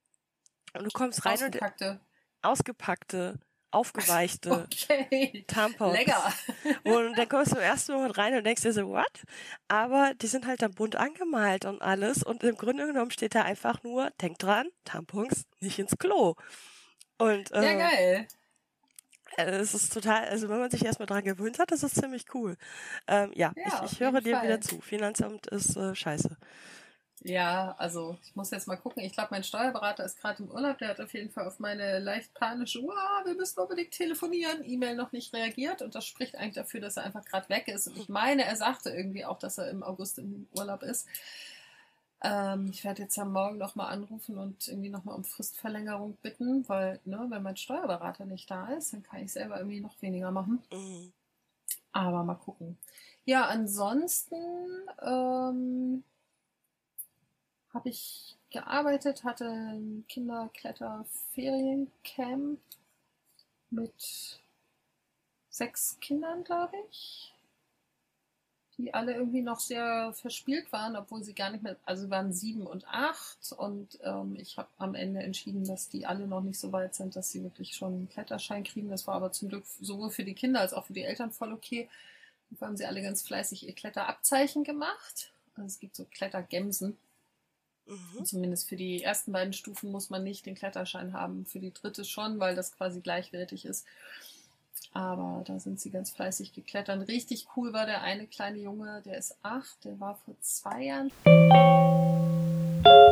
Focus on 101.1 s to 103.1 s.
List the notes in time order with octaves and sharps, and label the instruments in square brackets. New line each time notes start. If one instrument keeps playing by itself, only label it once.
[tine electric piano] E3 C5 [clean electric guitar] D5
[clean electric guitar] C#5 G5
[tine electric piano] G#4 C#5 [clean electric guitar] F5